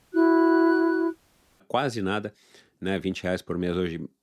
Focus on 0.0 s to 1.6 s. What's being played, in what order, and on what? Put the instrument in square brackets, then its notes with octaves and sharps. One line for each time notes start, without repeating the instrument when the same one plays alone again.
[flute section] E4 F#4 F#6